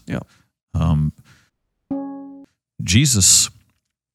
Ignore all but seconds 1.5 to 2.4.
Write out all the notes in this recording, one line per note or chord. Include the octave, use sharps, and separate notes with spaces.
C#4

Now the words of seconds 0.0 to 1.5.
Yeah. Um,